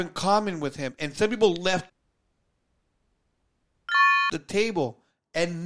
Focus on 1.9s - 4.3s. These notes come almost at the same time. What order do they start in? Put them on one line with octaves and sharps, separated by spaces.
F6 A6 C#6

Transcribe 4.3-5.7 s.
the table, and